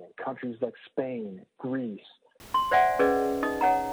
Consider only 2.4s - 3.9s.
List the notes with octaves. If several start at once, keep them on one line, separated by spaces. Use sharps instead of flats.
C6
C5 D5 E5 F#5 G#5
C#4 G#4 B4 D5 D#5
D#4 D#5 D#6
C#5 F#5 A#5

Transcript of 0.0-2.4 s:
in. Countries like Spain, Greece,